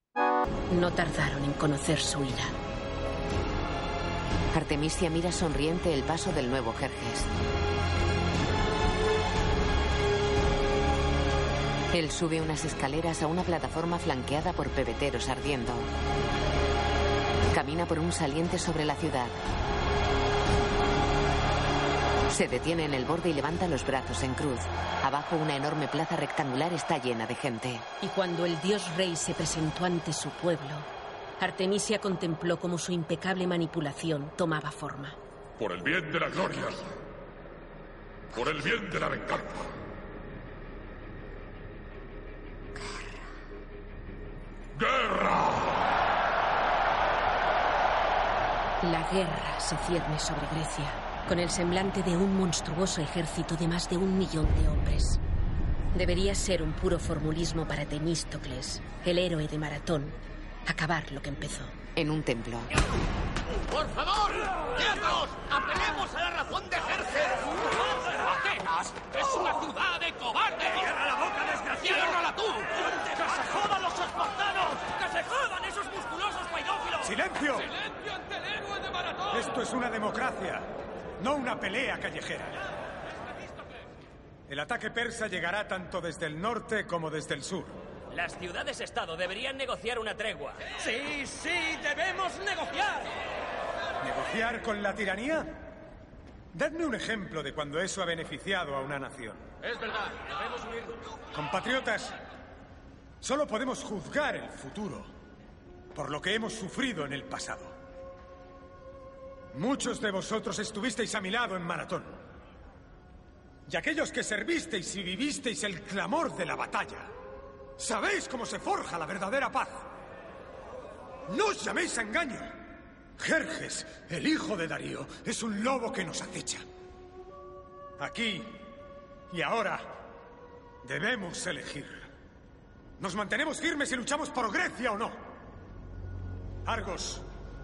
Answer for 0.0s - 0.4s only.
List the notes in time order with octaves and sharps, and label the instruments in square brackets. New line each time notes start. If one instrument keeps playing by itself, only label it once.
[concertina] B3 D4 F#4 G#5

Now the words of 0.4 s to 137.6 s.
No tardaron en conocer su ira. Artemisia mira sonriente el paso del nuevo Jerjes. Él sube unas escaleras a una plataforma flanqueada por pebeteros ardiendo. Camina por un saliente sobre la ciudad. Se detiene en el borde y levanta los brazos en cruz. Abajo una enorme plaza rectangular está llena de gente. Y cuando el dios rey se presentó ante su pueblo, Artemisia contempló cómo su impecable manipulación tomaba forma. Por el bien de la gloria. Por el bien de la venganza. ¡Guerra! La guerra se cierne sobre Grecia, con el semblante de un monstruoso ejército de más de un millón de hombres. Debería ser un puro formulismo para Temístocles, el héroe de Maratón, acabar lo que empezó. En un templo. ¡Por favor! ¡Quietos! ¡Apelemos a la razón de Jerjes! ¡Atenas es una ciudad de cobardes! ¡Cierra la boca, desgraciado! ¡Ciérrala tú! ¡Que se jodan los espartanos! ¡Que se jodan esos musculosos paidófilos! ¡Silencio! ¡Silencio ante el héroe de Maratón! Esto es una democracia, no una pelea callejera. El ataque persa llegará tanto desde el norte como desde el sur. Las ciudades-estado deberían negociar una tregua. ¡Sí, sí! ¡Debemos negociar! ¿Negociar con la tiranía? Dadme un ejemplo de cuando eso ha beneficiado a una nación. Es verdad, debemos unirnos. Compatriotas, solo podemos juzgar el futuro por lo que hemos sufrido en el pasado. Muchos de vosotros estuvisteis a mi lado en Maratón. Y aquellos que servisteis y vivisteis el clamor de la batalla, sabéis cómo se forja la verdadera paz. No os llaméis a engaño. Jerjes, el hijo de Darío, es un lobo que nos acecha. Aquí y ahora debemos elegir. ¿Nos mantenemos firmes y luchamos por Grecia o no? Argos,